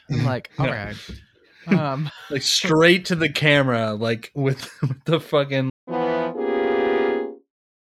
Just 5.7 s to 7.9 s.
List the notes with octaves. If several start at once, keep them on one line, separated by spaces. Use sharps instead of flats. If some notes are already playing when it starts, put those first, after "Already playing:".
E3 F3 B3
A#3 B3 C#4 F4 G4 G#4